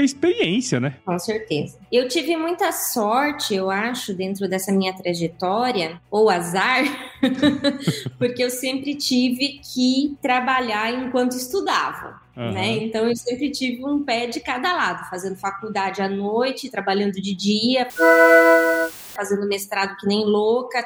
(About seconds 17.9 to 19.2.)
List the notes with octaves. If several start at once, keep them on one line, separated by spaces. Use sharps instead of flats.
E4 B4 E5 F#6